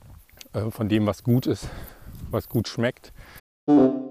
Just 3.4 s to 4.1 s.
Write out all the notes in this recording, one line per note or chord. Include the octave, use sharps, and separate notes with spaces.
D3
C3